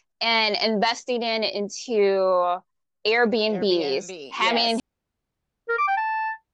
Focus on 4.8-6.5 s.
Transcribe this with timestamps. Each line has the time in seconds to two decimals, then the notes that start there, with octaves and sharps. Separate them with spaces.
5.69 A#4
5.78 D6
5.88 G5
5.97 A5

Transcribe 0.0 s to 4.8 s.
and investing in into Airbnbs, Airbnb, having yes.